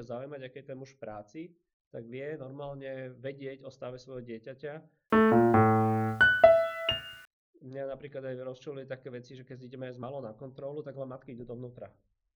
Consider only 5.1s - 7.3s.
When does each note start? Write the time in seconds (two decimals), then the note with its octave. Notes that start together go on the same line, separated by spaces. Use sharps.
5.12 A3
5.32 A#2
5.54 A2
6.21 F#6
6.44 E5
6.89 F7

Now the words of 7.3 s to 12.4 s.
Mňa napríklad aj rozčuli také veci, že keď ideme s malou na kontrolu, tak len matky idú dovnútra.